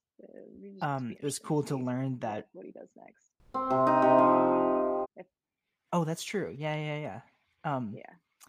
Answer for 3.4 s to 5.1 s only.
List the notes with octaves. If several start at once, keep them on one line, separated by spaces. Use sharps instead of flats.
C4
C3
D#4
C3
F3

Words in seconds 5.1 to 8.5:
If, Oh, that's true. Yeah, yeah, yeah. Um, yeah.